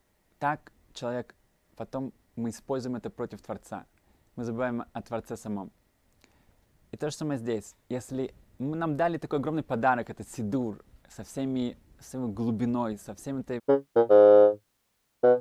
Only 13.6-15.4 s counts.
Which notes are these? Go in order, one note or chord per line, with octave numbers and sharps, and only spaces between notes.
C#3
A#2
G#2
B2